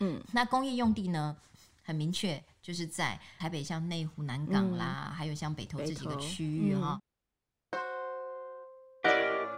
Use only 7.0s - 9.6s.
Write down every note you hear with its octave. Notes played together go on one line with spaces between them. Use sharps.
F#4 C5
A2 C#4 E4 G4 A#4 D5 D#5 F#5